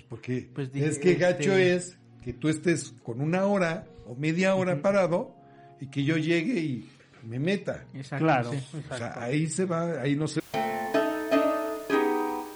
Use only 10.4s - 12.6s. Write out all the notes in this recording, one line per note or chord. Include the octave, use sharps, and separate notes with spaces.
A#2 A3 C4
D#4 A4 E5
D4 D#4 A4 D#5 E5
B3 D#4 E4 G4 G#4